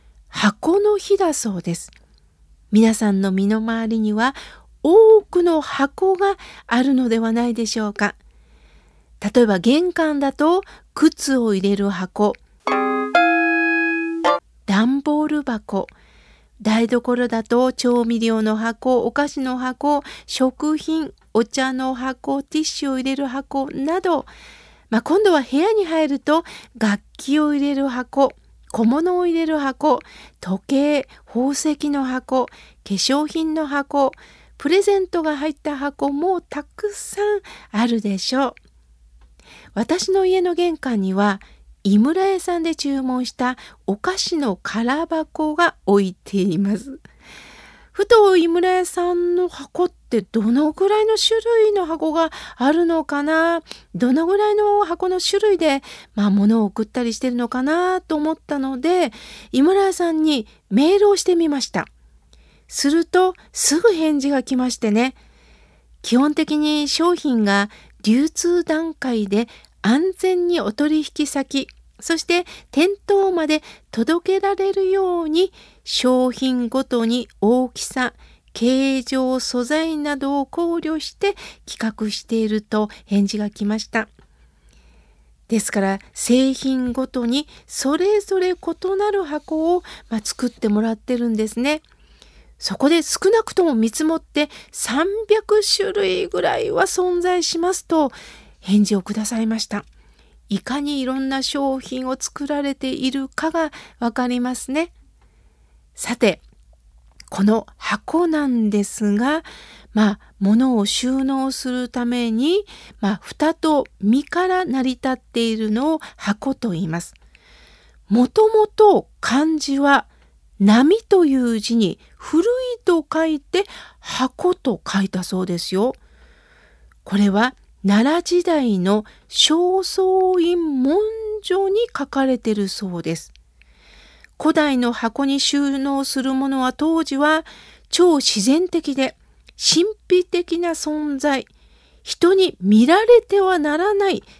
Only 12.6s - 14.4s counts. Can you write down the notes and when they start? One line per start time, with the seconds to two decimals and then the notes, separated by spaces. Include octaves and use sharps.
12.67 G3 C4 G#4 C#6
13.15 E4 F5 G#5
14.24 F3 F4 D5